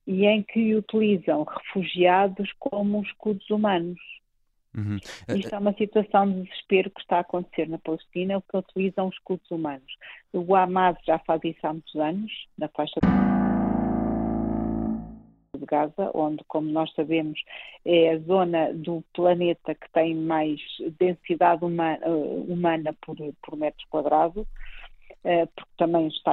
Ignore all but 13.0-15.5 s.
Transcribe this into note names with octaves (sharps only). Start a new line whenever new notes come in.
A1 G3 B3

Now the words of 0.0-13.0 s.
e em que utilizam refugiados como escudos humanos. Uhum. Isto é uma situação de desespero que está a acontecer na Palestina, que utilizam escudos humanos. O Hamas já faz isso há muitos anos, na faixa